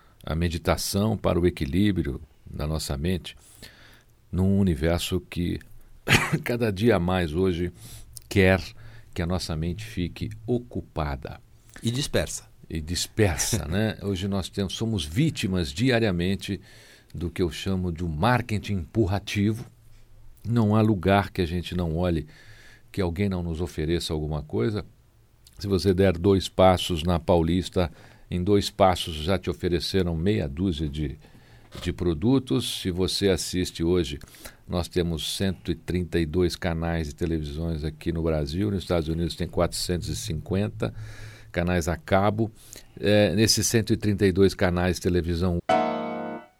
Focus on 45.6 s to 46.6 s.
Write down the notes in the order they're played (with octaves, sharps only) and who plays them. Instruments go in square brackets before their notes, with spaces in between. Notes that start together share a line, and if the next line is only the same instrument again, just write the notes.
[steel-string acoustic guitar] G#2 F3 A#3 D#4 [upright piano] E5 F#5